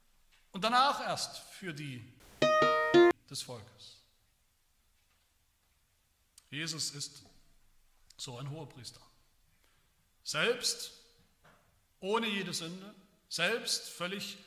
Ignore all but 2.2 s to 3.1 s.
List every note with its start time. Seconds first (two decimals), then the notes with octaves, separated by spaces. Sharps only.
2.42 D#5
2.62 A#4
2.94 F4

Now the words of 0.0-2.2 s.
und danach erst für die